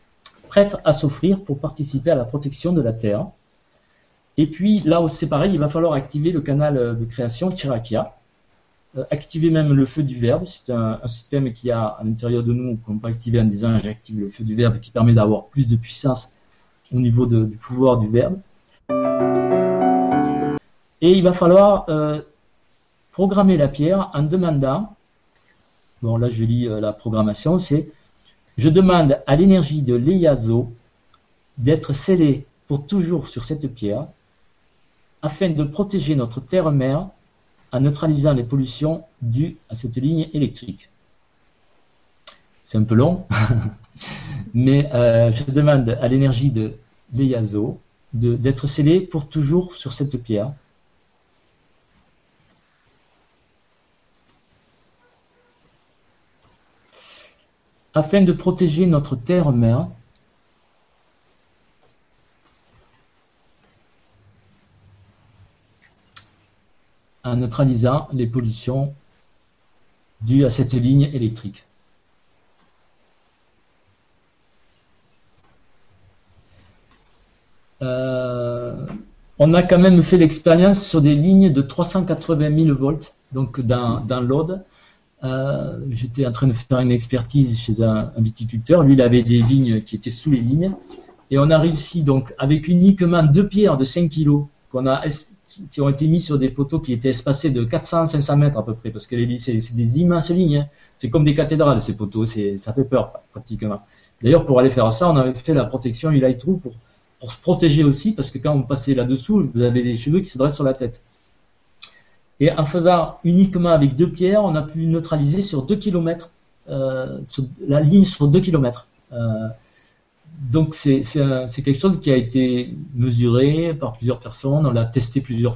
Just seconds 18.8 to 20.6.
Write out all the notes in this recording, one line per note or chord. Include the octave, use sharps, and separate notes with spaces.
C3 D5
E5
C2 F#4
F#4
F#3 E5
C3 F#5
D2 F#5
D3